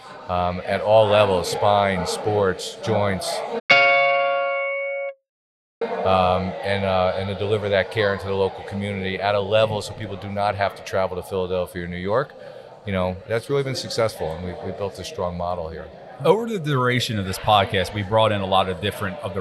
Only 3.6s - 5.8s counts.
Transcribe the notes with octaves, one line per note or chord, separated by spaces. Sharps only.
C#5 F5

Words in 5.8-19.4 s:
um, and, uh, and to deliver that care into the local community at a level so people do not have to travel to Philadelphia or New York. You know, that's really been successful, and we, we built a strong model here. Over the duration of this podcast, we brought in a lot of different of the